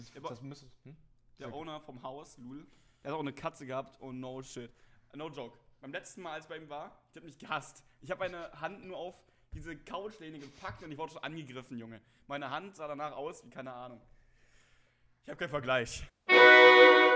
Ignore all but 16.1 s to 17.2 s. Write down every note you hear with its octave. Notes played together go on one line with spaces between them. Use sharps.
D#4 F#4 B4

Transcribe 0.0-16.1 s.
Aber- das müsste, hm? Der Owner vom Haus, Lul, der hat auch eine Katze gehabt und no shit. No joke. Beim letzten Mal, als ich bei ihm war, ich hab mich gehasst. Ich habe meine Hand nur auf diese Couchlehne gepackt und ich wurde schon angegriffen, Junge. Meine Hand sah danach aus wie keine Ahnung. Ich habe keinen Vergleich.